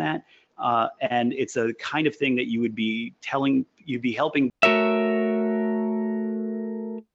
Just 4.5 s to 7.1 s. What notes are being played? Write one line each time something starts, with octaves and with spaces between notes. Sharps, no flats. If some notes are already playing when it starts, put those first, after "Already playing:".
A3 F#4 A#4 C#5 E5